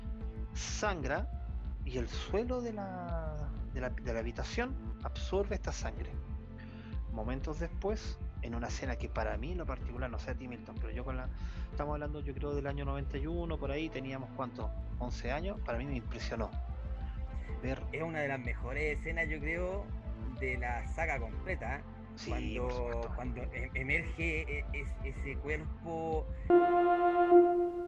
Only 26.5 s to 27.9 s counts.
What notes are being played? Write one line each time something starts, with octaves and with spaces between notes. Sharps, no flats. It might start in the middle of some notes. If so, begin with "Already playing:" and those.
Already playing: F4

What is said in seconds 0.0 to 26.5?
sangra y el suelo de la, de la, de la habitación absorbe esta sangre. Momentos después, en una escena que para mí en lo particular, no sé a ti Milton, pero yo con la... Estamos hablando yo creo del año 91, por ahí teníamos cuánto, 11 años, para mí me impresionó ver... Es una de las mejores escenas, yo creo, de la saga completa. ¿eh? Sí, cuando, em- emerge e- es- ese cuerpo